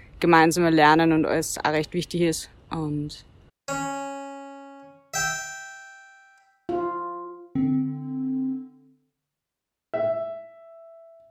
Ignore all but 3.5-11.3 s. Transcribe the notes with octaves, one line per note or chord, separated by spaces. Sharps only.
C#4
E5 G5
F4
D3 C4
E5